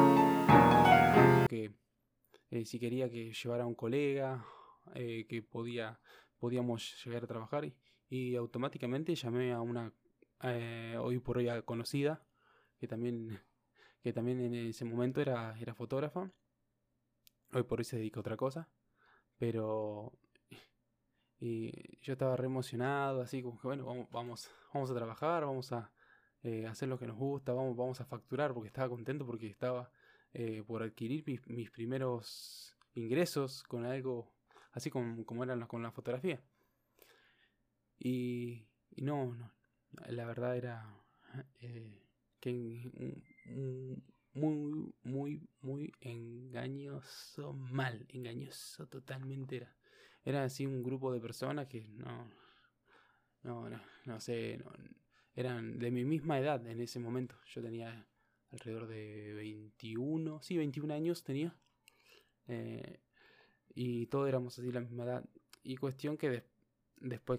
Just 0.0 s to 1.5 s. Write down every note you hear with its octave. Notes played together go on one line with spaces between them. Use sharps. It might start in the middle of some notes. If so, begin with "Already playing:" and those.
Already playing: C#3 F3 A3 C#4 A#5
A5
E2 B2 F#3 A#3 D4 G#5
G#5
F#5
F5
C3 F3 G#3